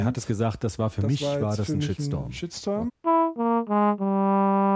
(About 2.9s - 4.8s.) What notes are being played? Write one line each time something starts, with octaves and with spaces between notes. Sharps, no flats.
E4
A#3
G#3
G3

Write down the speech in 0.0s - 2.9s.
Er hat es gesagt, das war für Das mich war war, das ein Shitstorm. ein Shitstorm.